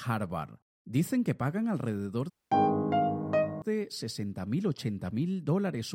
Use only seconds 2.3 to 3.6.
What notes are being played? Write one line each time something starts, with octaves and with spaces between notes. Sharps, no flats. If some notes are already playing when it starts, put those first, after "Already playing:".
G#1 G2 D#3 G#3 G5
F5
D#5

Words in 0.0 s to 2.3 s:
Harvard. Dicen que pagan alrededor